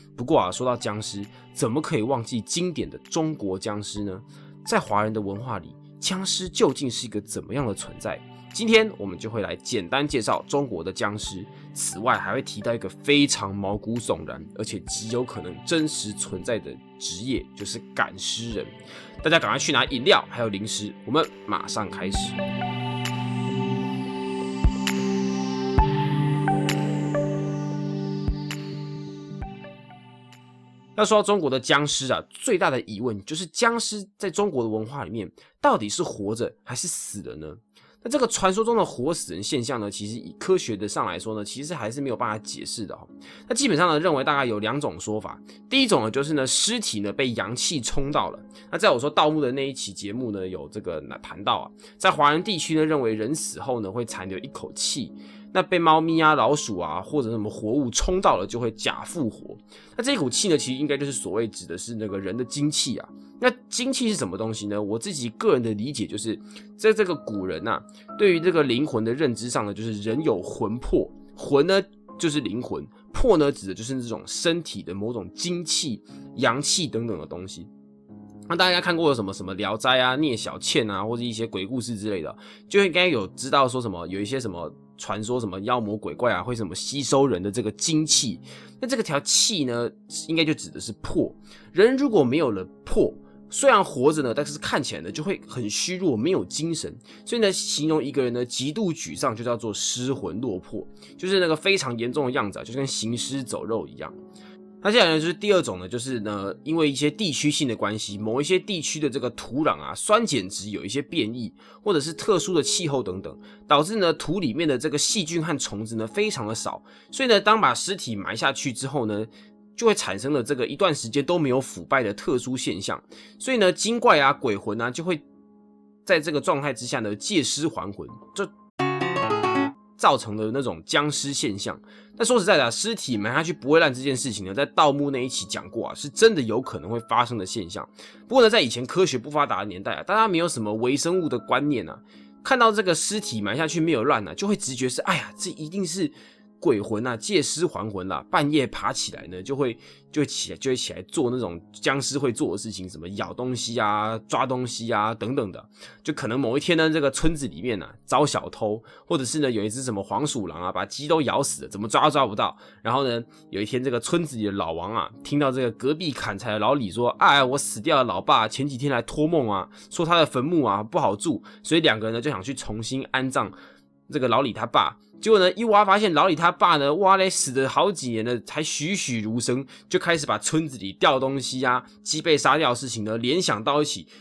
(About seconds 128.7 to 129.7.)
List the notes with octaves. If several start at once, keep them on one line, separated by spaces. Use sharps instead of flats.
C#3 F#4
F3 F#4
C#5
A2
G#4
A2 F#4
C#4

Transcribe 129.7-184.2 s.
造成的那种僵尸现象。那说实在的，尸体埋下去不会烂这件事情呢，在盗墓那一期讲过啊，是真的有可能会发生的现象。不过呢，在以前科学不发达的年代啊，大家没有什么微生物的观念啊，看到这个尸体埋下去没有烂呢，就会直觉是，哎呀，这一定是。鬼魂啊，借尸还魂啦，半夜爬起来呢，就会就会起来，就会起来做那种僵尸会做的事情，什么咬东西啊、抓东西啊等等的。就可能某一天呢，这个村子里面呢遭小偷，或者是呢有一只什么黄鼠狼啊，把鸡都咬死了，怎么抓都抓不到。然后呢，有一天这个村子里的老王啊，听到这个隔壁砍柴的老李说：“哎，我死掉的老爸前几天来托梦啊，说他的坟墓啊不好住，所以两个人呢就想去重新安葬。”这个老李他爸，结果呢一挖发现老李他爸呢，挖嘞死了好几年了，才栩栩如生，就开始把村子里掉东西啊、鸡被杀掉事情呢联想到一起，